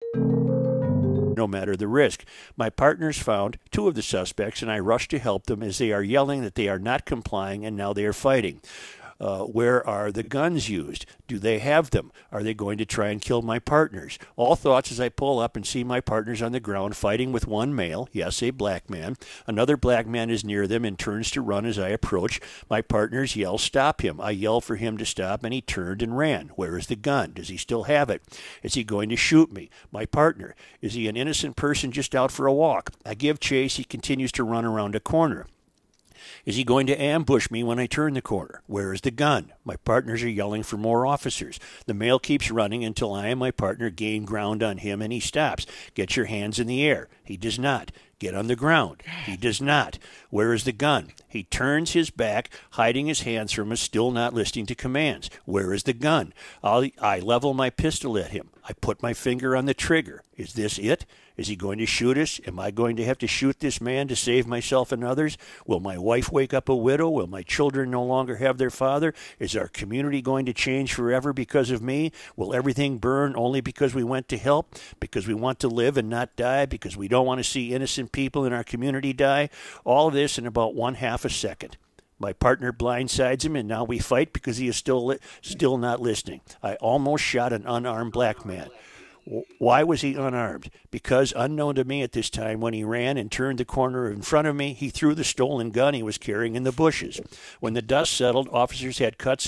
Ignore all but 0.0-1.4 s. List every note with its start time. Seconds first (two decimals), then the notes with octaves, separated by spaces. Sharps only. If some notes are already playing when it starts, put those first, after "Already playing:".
0.02 A#4
0.14 C3 E3 A3 C4 A4
0.30 A#4
0.47 C5
0.64 C5
0.82 G2 D3 G3 B3
1.03 G4
1.15 G#4